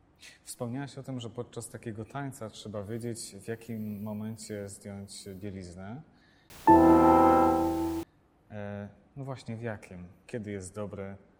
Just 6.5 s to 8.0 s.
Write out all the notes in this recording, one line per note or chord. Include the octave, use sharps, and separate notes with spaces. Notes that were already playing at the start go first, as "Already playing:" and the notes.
E2 B2 G3 C4 E4 A5